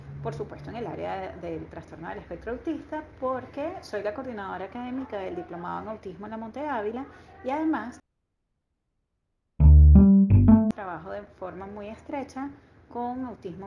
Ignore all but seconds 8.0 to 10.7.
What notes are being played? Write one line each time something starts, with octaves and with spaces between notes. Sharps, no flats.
D2
G3
G1
A3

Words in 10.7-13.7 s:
trabajo de forma muy estrecha con autismo